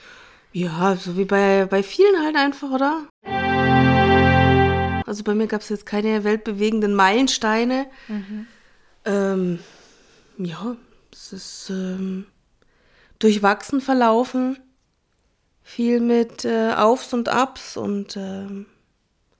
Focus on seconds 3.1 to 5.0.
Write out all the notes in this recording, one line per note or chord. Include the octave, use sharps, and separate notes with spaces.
F2 C3 A3 C4 G4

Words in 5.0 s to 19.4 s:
Also bei mir gab es jetzt keine weltbewegenden Meilensteine. Mhm. Ähm, ja, es ist ähm, durchwachsen verlaufen. Viel mit äh, Aufs und Abs und ähm,